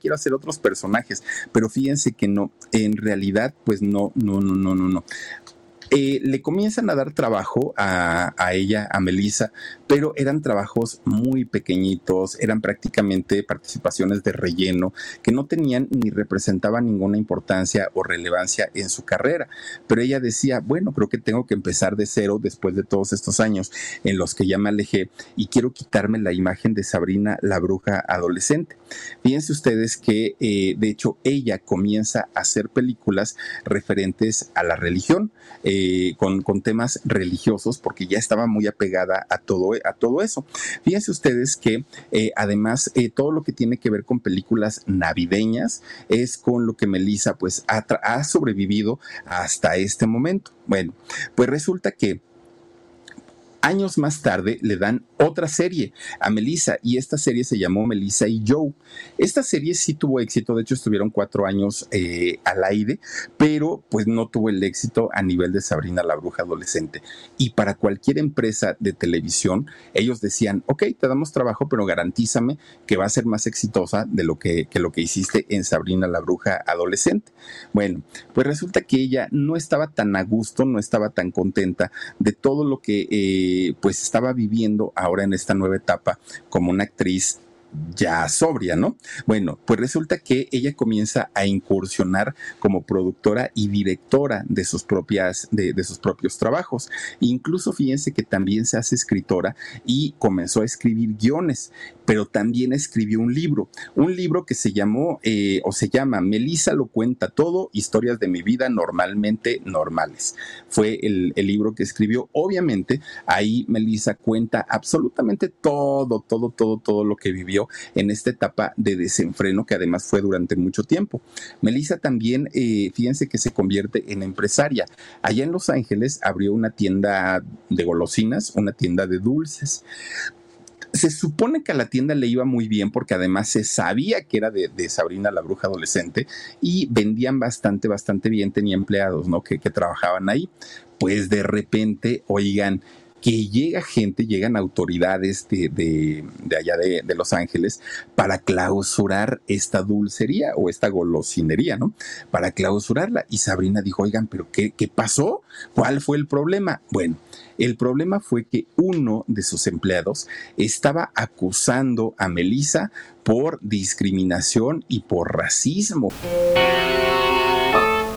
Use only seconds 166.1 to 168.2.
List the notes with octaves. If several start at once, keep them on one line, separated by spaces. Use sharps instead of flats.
F3
C3 F#4
A3 A4 D#6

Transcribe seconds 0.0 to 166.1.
quiero hacer otros personajes. Pero fíjense que no, en realidad, pues no, no, no, no, no, no. Eh, le comienzan a dar trabajo a, ella, a Melissa, pero eran trabajos muy pequeñitos, eran prácticamente participaciones de relleno que no tenían ni representaban ninguna importancia o relevancia en su carrera. Pero ella decía, bueno, creo que tengo que empezar de cero después de todos estos años en los que ya me alejé y quiero quitarme la imagen de Sabrina la bruja adolescente. Fíjense ustedes que eh, de hecho ella comienza a hacer películas referentes a la religión, eh, con, con temas religiosos, porque ya estaba muy apegada a todo a todo eso. Fíjense ustedes que eh, además eh, todo lo que tiene que ver con películas navideñas es con lo que Melissa pues ha sobrevivido hasta este momento. Bueno, pues resulta que Años más tarde le dan otra serie a Melissa y esta serie se llamó Melissa y Joe. Esta serie sí tuvo éxito, de hecho estuvieron cuatro años eh, al aire, pero pues no tuvo el éxito a nivel de Sabrina la bruja adolescente. Y para cualquier empresa de televisión, ellos decían, ok, te damos trabajo, pero garantízame que va a ser más exitosa de lo que, lo que hiciste en Sabrina la bruja adolescente. Bueno, pues resulta que ella no estaba tan a gusto, no estaba tan contenta de todo lo que... Eh, pues estaba viviendo ahora en esta nueva etapa como una actriz ya sobria, ¿no? Bueno, pues resulta que ella comienza a incursionar como productora y directora de sus propias, de, sus propios trabajos. Incluso fíjense que también se hace escritora y comenzó a escribir guiones, pero también escribió un libro, un libro que se llamó eh, o se llama Melissa lo cuenta todo, historias de mi vida normalmente normales. Fue el, libro que escribió. Obviamente, ahí Melissa cuenta absolutamente todo, todo, todo, todo lo que vivió en esta etapa de desenfreno que además fue durante mucho tiempo. Melissa también, eh, fíjense que se convierte en empresaria. Allá en Los Ángeles abrió una tienda de golosinas, una tienda de dulces se supone que a la tienda le iba muy bien porque además se sabía que era de, Sabrina la bruja adolescente y vendían bastante, bastante bien, tenía empleados, ¿no? Que, trabajaban ahí. Pues de repente, oigan, que llega gente, llegan autoridades de, de, de allá de, de, Los Ángeles para clausurar esta dulcería o esta golosinería, ¿no? Para clausurarla. Y Sabrina dijo, oigan, pero ¿qué, qué pasó? ¿Cuál fue el problema? Bueno, el problema fue que uno de sus empleados estaba acusando a Melissa por discriminación y por racismo.